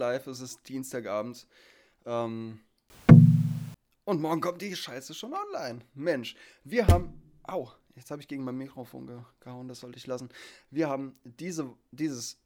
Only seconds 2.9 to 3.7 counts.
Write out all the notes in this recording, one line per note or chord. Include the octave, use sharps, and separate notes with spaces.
A#2 D3 E3 A#3